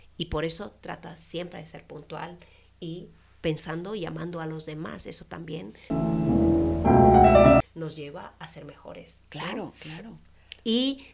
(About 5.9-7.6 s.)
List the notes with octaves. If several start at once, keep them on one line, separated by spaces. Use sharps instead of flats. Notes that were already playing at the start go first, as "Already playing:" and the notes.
Already playing: D2 C#3 E3 A3 E5
E1 E2 C#3 E3
C#2 B2 F#3 A3 G5
F#5
E5
D5
C#3 E5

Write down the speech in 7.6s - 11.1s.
nos lleva a ser mejores. Claro, claro. Y